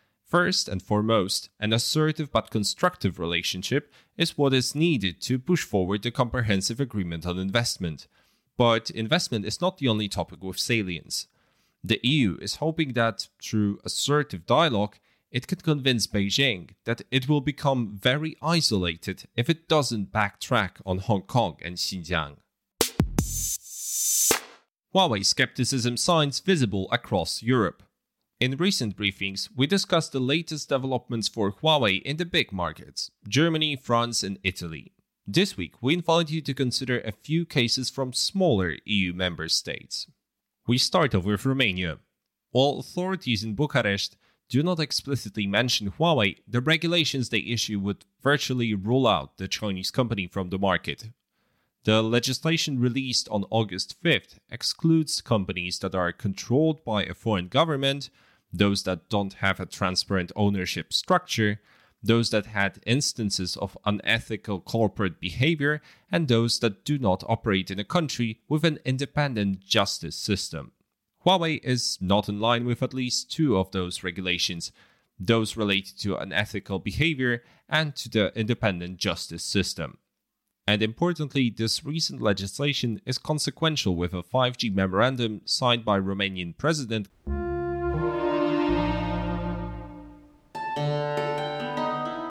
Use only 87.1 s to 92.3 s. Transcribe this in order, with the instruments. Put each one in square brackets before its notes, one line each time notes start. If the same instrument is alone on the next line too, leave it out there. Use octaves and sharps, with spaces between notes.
[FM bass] C#2 [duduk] F4
[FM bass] D#3 [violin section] D4 D#4
[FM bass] A1 [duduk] F3
[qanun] A5
D3
A4
G5
B3
D#4
E4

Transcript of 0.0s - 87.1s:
First and foremost, an assertive but constructive relationship is what is needed to push forward the comprehensive agreement on investment. But investment is not the only topic with salience. The EU is hoping that, through assertive dialogue, it could convince Beijing that it will become very isolated if it doesn't backtrack on Hong Kong and Xinjiang. Huawei skepticism signs visible across Europe. In recent briefings, we discussed the latest developments for Huawei in the big markets Germany, France, and Italy. This week, we invite you to consider a few cases from smaller EU member states. We start off with Romania. While authorities in Bucharest do not explicitly mention Huawei, the regulations they issue would virtually rule out the Chinese company from the market. The legislation released on August 5th excludes companies that are controlled by a foreign government, those that don't have a transparent ownership structure, those that had instances of unethical corporate behavior, and those that do not operate in a country with an independent justice system. Huawei is not in line with at least two of those regulations, those related to unethical behavior and to the independent justice system. And importantly, this recent legislation is consequential with a 5G memorandum signed by Romanian President